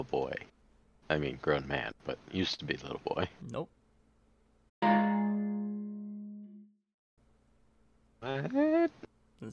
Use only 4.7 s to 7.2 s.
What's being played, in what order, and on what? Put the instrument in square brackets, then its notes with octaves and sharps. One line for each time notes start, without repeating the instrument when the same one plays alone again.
[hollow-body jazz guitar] G#3 F4 G#4 D5 F5 A#5